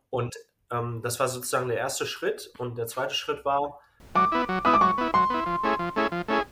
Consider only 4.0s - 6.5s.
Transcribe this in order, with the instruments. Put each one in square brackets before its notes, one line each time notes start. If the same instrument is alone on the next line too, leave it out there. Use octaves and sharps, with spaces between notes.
[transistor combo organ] F#3 [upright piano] D6
[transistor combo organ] B3 E4
F#3
[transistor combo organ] B3 E4 [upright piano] D#6
[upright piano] D6
[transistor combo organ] F#3 [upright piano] C#6
[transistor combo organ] B3 E4
[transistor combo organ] F#3 [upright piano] C6
[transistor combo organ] B3 E4
F3
A3 C#4 E4 G#4
F3
A3 C#4 E4 G#4
F3
A3 C#4 E4 G#4